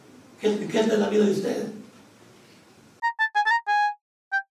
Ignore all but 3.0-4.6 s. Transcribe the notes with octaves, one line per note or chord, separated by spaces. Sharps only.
A#5
A5
G#5
A5
A#5
G#5
G5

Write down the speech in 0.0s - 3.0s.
¿Qué, ¿Qué es de la vida de ustedes?